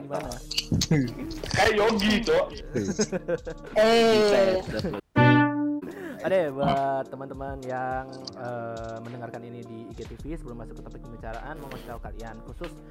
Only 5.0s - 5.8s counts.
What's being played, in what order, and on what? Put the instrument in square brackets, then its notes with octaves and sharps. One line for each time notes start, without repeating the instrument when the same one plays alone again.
[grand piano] B2 [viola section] D4